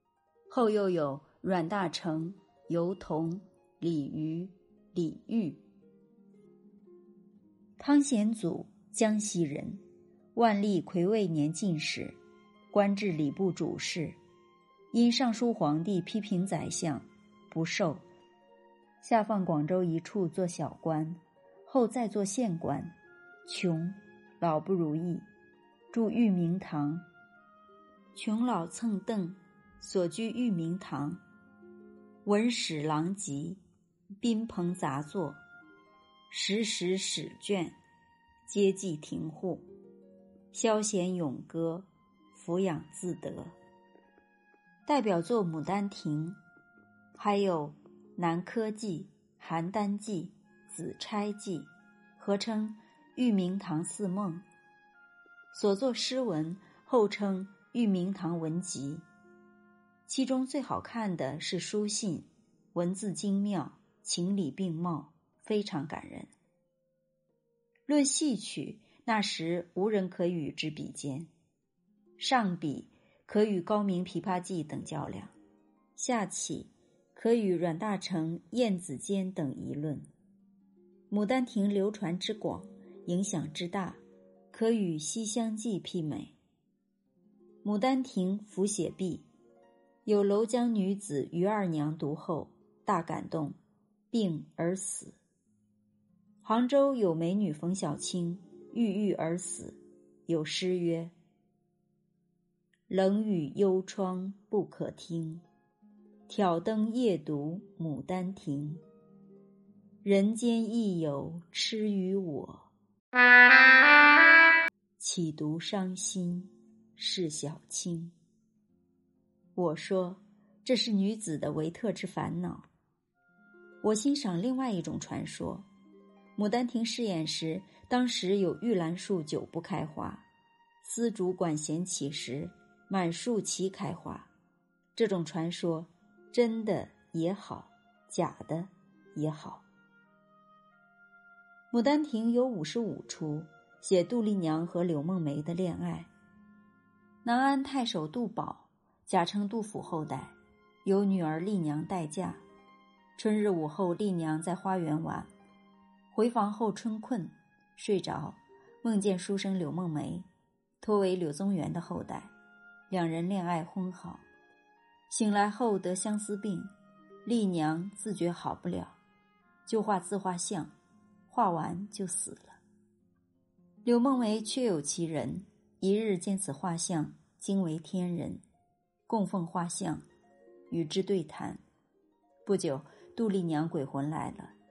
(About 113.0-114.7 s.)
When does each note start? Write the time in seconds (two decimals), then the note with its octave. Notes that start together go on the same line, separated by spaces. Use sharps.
113.15 B3
113.49 C4
113.83 D4
114.17 E4